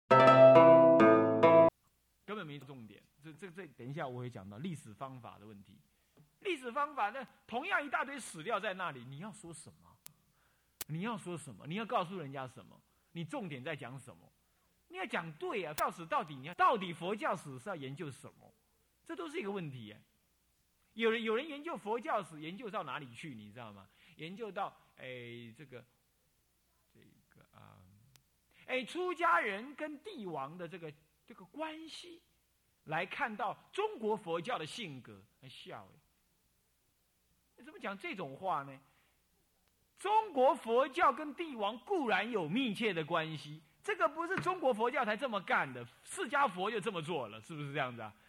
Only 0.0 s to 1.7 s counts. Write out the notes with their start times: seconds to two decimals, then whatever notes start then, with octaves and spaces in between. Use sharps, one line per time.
0.11 C3 E5
0.20 D5
0.27 E5
0.55 E3
1.00 A2
1.43 E3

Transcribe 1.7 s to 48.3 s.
根本没重点。这、这、这，等一下我会讲到历史方法的问题。历史方法，那同样一大堆史料在那里，你要说什么？你要说什么？你要告诉人家什么？你重点在讲什么？你要讲对啊！教史到底你要到底佛教史是要研究什么？这都是一个问题。有人有人研究佛教史，研究到哪里去？你知道吗？研究到哎，这个这个啊。哎，出家人跟帝王的这个这个关系，来看到中国佛教的性格，还笑哎！怎么讲这种话呢？中国佛教跟帝王固然有密切的关系，这个不是中国佛教才这么干的，释迦佛就这么做了，是不是这样子啊？